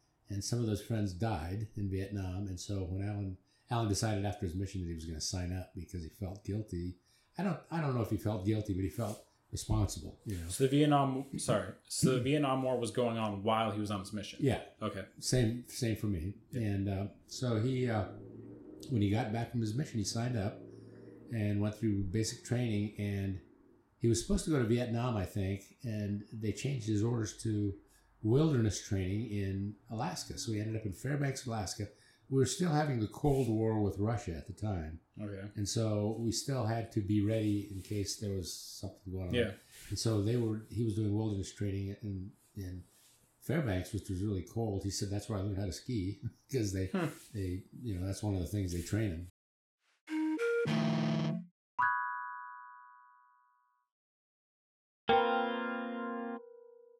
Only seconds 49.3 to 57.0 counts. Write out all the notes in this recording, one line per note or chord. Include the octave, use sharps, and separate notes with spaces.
D#4
A#4
D#3 F3 A3
B5 C#6 D#6 F6 F#6 G#6
A#3 C4 F4 A#4 B4 G5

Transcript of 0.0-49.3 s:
and some of those friends died in Vietnam. And so when Alan Alan decided after his mission that he was going to sign up because he felt guilty. I don't I don't know if he felt guilty, but he felt responsible. You know. So the Vietnam. Sorry. So the Vietnam War was going on while he was on his mission. Yeah, Okay. same same for me. And uh, so he, uh, when he got back from his mission, he signed up and went through basic training. And he was supposed to go to Vietnam, I think, and they changed his orders to wilderness training in Alaska. So he ended up in Fairbanks, Alaska. We were still having the Cold War with Russia at the time, Okay. and so we still had to be ready in case there was something going on. Yeah. And so they were. He was doing wilderness training in in Fairbanks, which was really cold. He said that's where I learned how to ski because they they you know that's one of the things they train him.